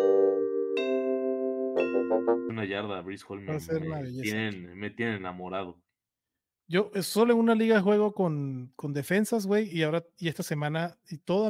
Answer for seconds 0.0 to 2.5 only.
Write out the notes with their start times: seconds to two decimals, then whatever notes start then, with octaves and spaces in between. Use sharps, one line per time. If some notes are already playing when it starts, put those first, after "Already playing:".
Already playing: G2 D4 G4 A#4
0.77 C4 G4 C5 E5
1.76 F2 C4 F4 A#4
1.93 G2
2.10 A2
2.27 A#2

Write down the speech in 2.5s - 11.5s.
una yarda a Brice Hall. Me, me tienen, me tienen enamorado. Yo eh, solo en una liga juego con, con defensas, güey, y ahora, y esta semana, y toda